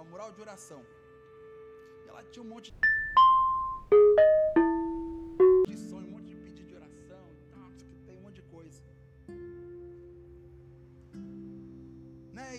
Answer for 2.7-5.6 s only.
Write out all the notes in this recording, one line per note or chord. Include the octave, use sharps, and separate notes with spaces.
A6
C6
G#4
D#5
E4
F#4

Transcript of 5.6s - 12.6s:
de sonho, um monte de pedido de oração, tem um monte de coisa. Né,